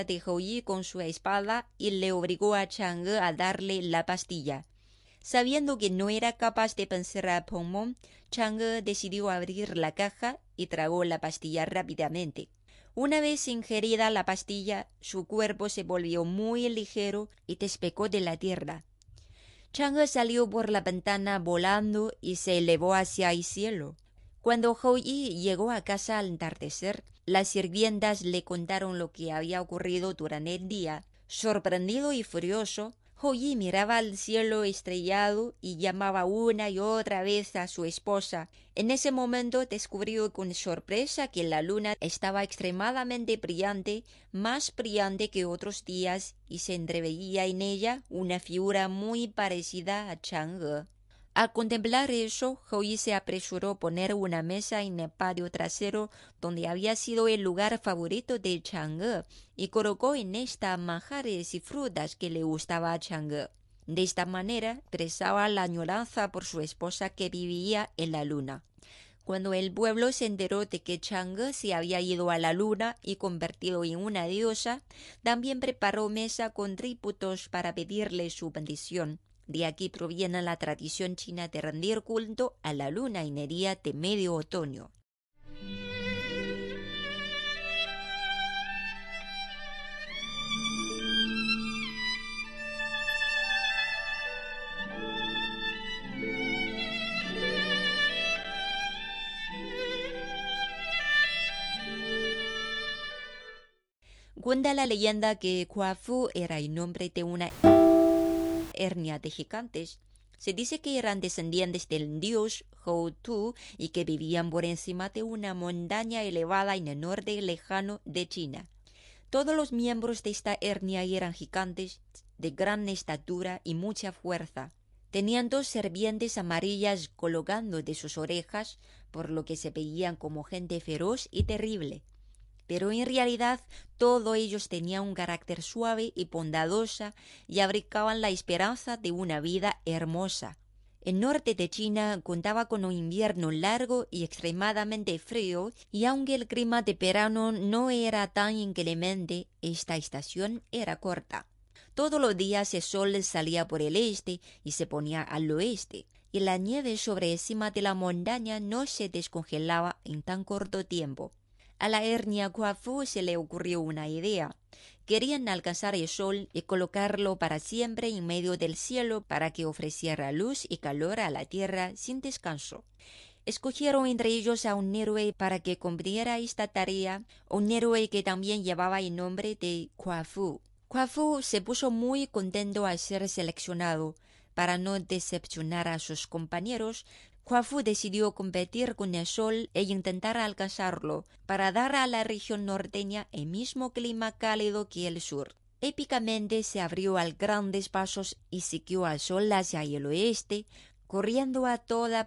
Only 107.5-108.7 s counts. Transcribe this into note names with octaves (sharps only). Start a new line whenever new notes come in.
E4 G4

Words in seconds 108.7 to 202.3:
hernia de gigantes se dice que eran descendientes del dios Tu y que vivían por encima de una montaña elevada en el norte lejano de China. Todos los miembros de esta etnia eran gigantes de gran estatura y mucha fuerza. Tenían dos serpientes amarillas colocando de sus orejas, por lo que se veían como gente feroz y terrible. Pero en realidad todos ellos tenían un carácter suave y bondadosa y abrigaban la esperanza de una vida hermosa. El norte de China contaba con un invierno largo y extremadamente frío, y aunque el clima de verano no era tan inclemente, esta estación era corta. Todos los días el sol salía por el este y se ponía al oeste, y la nieve sobre encima de la montaña no se descongelaba en tan corto tiempo. A la hernia Guafu se le ocurrió una idea. Querían alcanzar el sol y colocarlo para siempre en medio del cielo para que ofreciera luz y calor a la tierra sin descanso. Escogieron entre ellos a un héroe para que cumpliera esta tarea, un héroe que también llevaba el nombre de Guafu. Guafu se puso muy contento al ser seleccionado. Para no decepcionar a sus compañeros, Huafu decidió competir con el sol e intentar alcanzarlo para dar a la región norteña el mismo clima cálido que el sur. Épicamente se abrió al grandes pasos y siguió al sol hacia el oeste, corriendo a toda